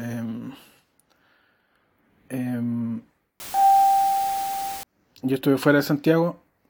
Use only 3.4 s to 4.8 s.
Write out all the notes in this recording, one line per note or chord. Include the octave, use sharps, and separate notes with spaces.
G5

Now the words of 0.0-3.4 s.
Eh, eh,